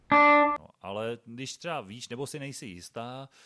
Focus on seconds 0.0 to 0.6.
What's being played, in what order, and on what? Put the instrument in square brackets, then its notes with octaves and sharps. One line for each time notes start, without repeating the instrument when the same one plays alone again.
[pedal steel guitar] D4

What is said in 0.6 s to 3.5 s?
No. Ale když třeba víš, nebo si nejsi jistá,